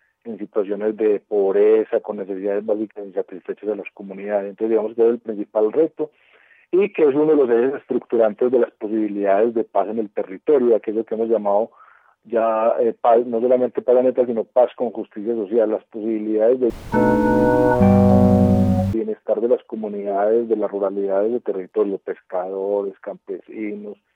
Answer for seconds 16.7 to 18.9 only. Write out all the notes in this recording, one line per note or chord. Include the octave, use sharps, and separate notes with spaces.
B2 A3 D4 D#4 B4
B2
G2 G3 G5
F#3 B3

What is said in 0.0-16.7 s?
en situaciones de pobreza, con necesidades básicas insatisfechas de las comunidades. Entonces, digamos que es el principal reto y que es uno de los ejes estructurantes de las posibilidades de paz en el territorio, aquello que hemos llamado ya eh, paz, no solamente paz neta, sino paz con justicia social, las posibilidades de